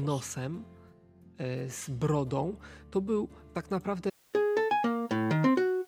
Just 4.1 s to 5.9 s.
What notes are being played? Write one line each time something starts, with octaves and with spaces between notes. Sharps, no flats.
G#4
A4
G#5
A#3
A2
D#3
C4
F#4